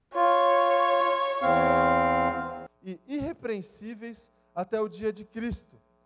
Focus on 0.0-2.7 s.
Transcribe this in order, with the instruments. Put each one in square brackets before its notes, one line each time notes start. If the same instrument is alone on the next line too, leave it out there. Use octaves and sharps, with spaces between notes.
[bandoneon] F4 [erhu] C#5
[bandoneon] E2 C4 F5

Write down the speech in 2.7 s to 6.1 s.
e irrepreensíveis até o dia de Cristo,